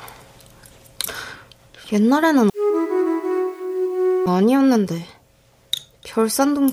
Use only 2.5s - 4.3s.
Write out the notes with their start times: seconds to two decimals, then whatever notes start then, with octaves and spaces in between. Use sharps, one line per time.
2.56 G#4
2.72 E4
2.88 F#4
3.05 E4
3.22 F#4
3.72 F#4
3.89 F#4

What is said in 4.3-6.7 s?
아니었는데 별산동